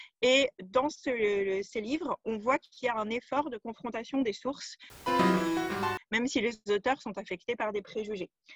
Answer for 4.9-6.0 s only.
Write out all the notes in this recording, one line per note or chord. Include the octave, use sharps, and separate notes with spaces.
C4 F4 B4 B5
F#3 G3 C4 E4 F4 D#5
E3 E4
F#4
G#2 G3
F#4 A5 C6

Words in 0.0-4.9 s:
Et dans ces livres, on voit qu'il y a un effort de confrontation des sources,